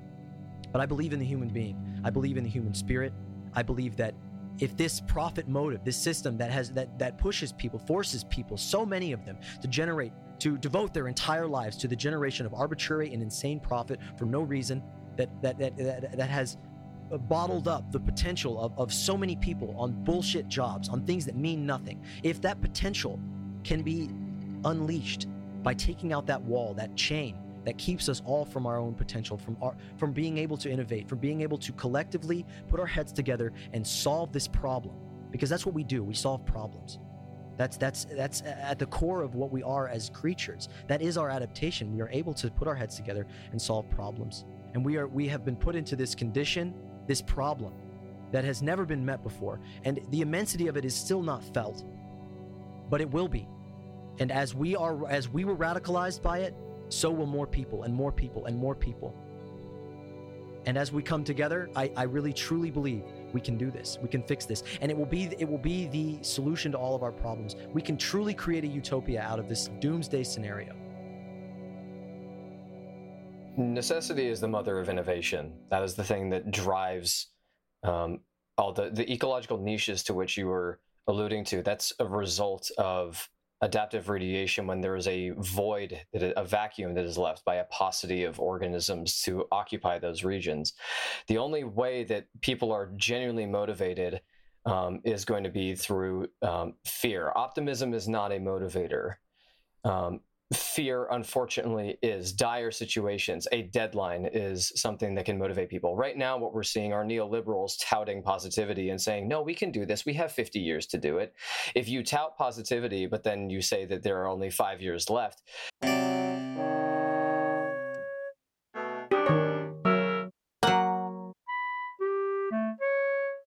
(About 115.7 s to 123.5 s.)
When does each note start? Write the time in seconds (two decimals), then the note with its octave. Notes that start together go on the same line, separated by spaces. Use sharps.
115.83 C3 F#3 D5
116.57 D#3 C#5
118.75 B2 A3
119.11 F#2 G3 D4 G4
119.26 D#3 C#5
119.85 C#3 F#3 A#4 E5
120.63 F#3 A#3 F#5
121.48 B5
122.00 G4
122.52 A3
122.81 C#5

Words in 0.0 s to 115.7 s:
But I believe in the human being. I believe in the human spirit. I believe that if this profit motive, this system that has that that pushes people, forces people, so many of them, to generate, to devote their entire lives to the generation of arbitrary and insane profit for no reason, that that that that, that has uh, bottled up the potential of, of so many people on bullshit jobs, on things that mean nothing. If that potential can be unleashed by taking out that wall, that chain that keeps us all from our own potential, from our from being able to innovate, from being able to collectively put our heads together and solve this problem. Because that's what we do. We solve problems. That's that's that's at the core of what we are as creatures. That is our adaptation. We are able to put our heads together and solve problems. And we are we have been put into this condition, this problem that has never been met before. And the immensity of it is still not felt. But it will be. And as we are as we were radicalized by it, so will more people and more people and more people. And as we come together, I, I really truly believe we can do this. We can fix this. And it will be it will be the solution to all of our problems. We can truly create a utopia out of this doomsday scenario. necessity is the mother of innovation. That is the thing that drives um, all the, the ecological niches to which you were alluding to. That's a result of adaptive radiation when there is a void, a vacuum that is left by a paucity of organisms to occupy those regions. The only way that people are genuinely motivated um, is going to be through um, fear. Optimism is not a motivator. Um, fear unfortunately is dire situations. A deadline is something that can motivate people. Right now what we're seeing are neoliberals touting positivity and saying no we can do this. We have 50 years to do it. If you tout positivity but then you say that there are only five years left